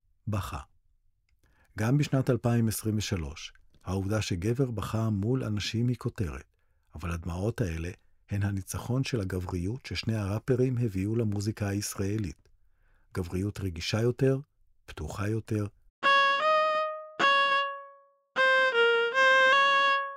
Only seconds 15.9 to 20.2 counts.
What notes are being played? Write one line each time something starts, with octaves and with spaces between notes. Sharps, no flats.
C#5
D#5
C#5
C5
A#4
C5
C#5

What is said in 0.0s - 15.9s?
בכה. גם בשנת 2023, העובדה שגבר בכה מול אנשים היא כותרת, אבל הדמעות האלה הן הניצחון של הגבריות ששני הראפרים הביאו למוזיקה הישראלית. גבריות רגישה יותר, פתוחה יותר,